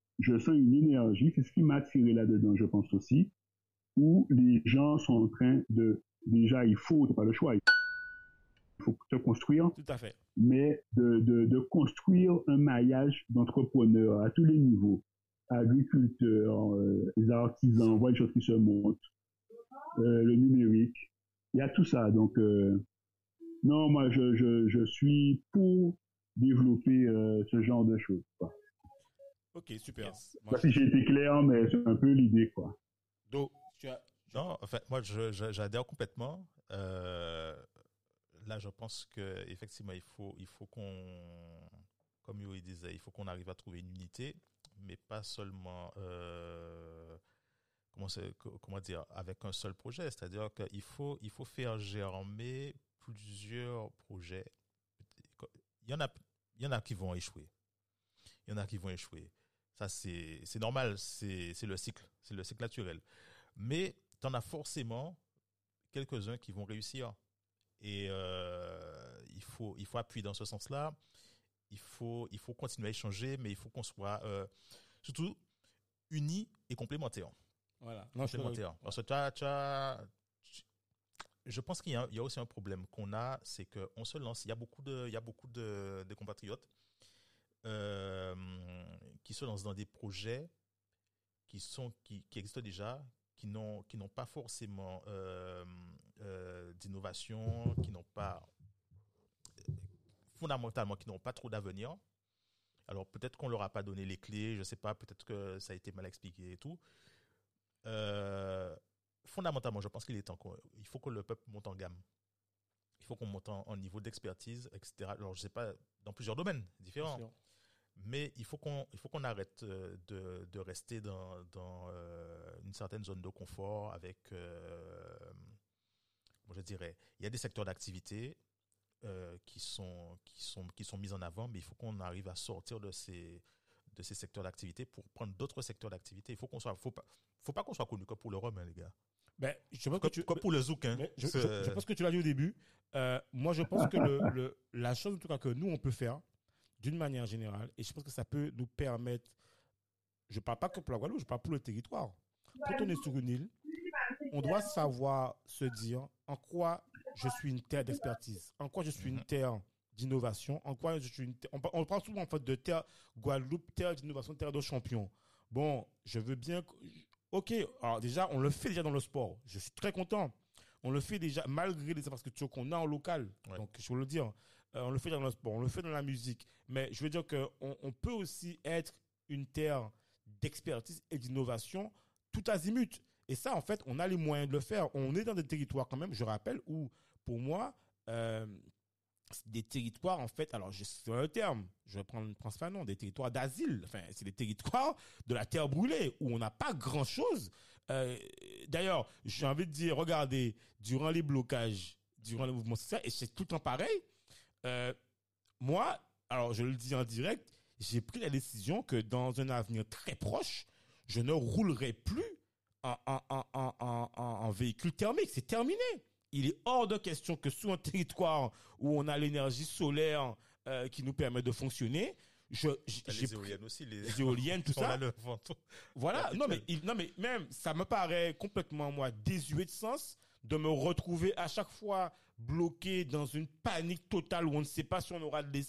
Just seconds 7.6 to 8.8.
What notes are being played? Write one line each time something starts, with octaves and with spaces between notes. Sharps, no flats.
F#6